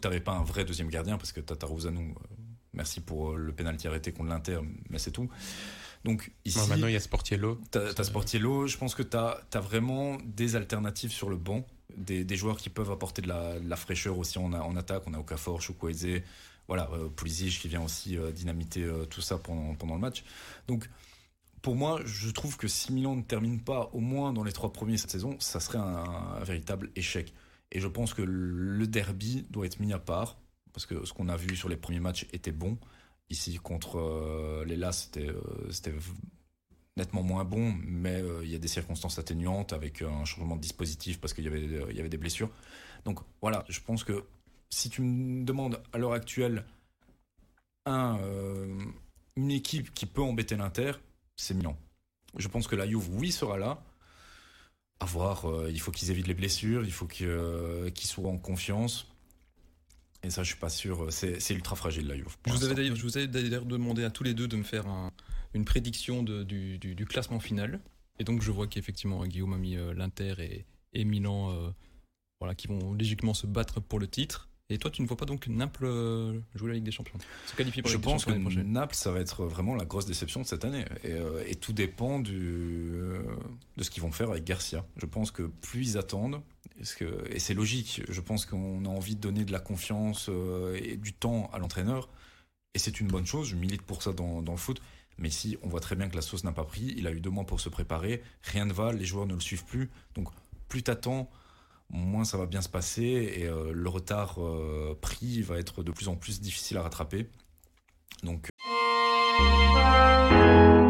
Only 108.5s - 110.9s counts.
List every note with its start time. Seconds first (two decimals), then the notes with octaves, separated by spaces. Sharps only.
108.63 A#3 C6
109.39 C#2
109.75 C4
110.30 F2 E3 G#3 B3 G#5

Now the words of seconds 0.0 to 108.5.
t'avais pas un vrai deuxième gardien parce que Tataruzanu Merci pour euh, le pénalty arrêté contre l'Inter, mais c'est tout. Donc ici, maintenant il y a Sportiello. T'as as Sportiello. Je pense que t'as as vraiment des alternatives sur le banc, des, des joueurs qui peuvent apporter de la, de la fraîcheur aussi en, en attaque. On a Okafor, Chukwueze, voilà, euh, Pulisic qui vient aussi euh, dynamiter euh, tout ça pendant, pendant le match. Donc pour moi, je trouve que si Milan ne termine pas au moins dans les trois premiers cette saison, ça serait un, un véritable échec. Et je pense que le derby doit être mis à part parce que ce qu'on a vu sur les premiers matchs était bon. Ici, contre euh, les LAS, c'était euh, c'était nettement moins bon, mais euh, il y a des circonstances atténuantes avec un changement de dispositif parce qu'il y avait il y avait des blessures. Donc voilà, je pense que si tu me demandes à l'heure actuelle un une équipe qui peut embêter l'Inter, c'est Milan. Je pense que la Juve, oui, sera là. À voir, il faut qu'ils évitent les blessures, il faut qu'ils soient en confiance. Et ça, je suis pas sûr. C'est ultra fragile la Juve. Je vous, avais d'ailleurs, je vous avais d'ailleurs demandé à tous les deux de me faire un, une prédiction de, du, du, du, classement final. Et donc, je vois qu'effectivement, Guillaume a mis euh, l'Inter et, et Milan, euh, voilà, qui vont logiquement se battre pour le titre. Et toi, tu ne vois pas donc Naples euh, jouer la Ligue des Champions? Se qualifier pour Je pense que Naples, ça va être vraiment la grosse déception de cette année. Et, euh, et tout dépend du, euh, de ce qu'ils vont faire avec Garcia. Je pense que plus ils attendent, que, et c'est logique, je pense qu'on a envie de donner de la confiance et du temps à l'entraîneur. Et c'est une bonne chose, je milite pour ça dans, dans le foot. Mais si on voit très bien que la sauce n'a pas pris, il a eu deux mois pour se préparer, rien ne va, les joueurs ne le suivent plus. Donc plus t'attends, moins ça va bien se passer et euh, le retard euh, pris va être de plus en plus difficile à rattraper. Donc